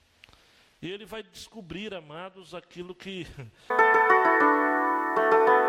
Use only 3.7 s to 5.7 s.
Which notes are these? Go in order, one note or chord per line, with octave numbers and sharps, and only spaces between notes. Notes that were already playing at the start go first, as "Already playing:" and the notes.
Already playing: A3 B3
A4
A4
F#4
E4
D4
A3
A3
B3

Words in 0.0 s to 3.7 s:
E ele vai descobrir, amados, aquilo que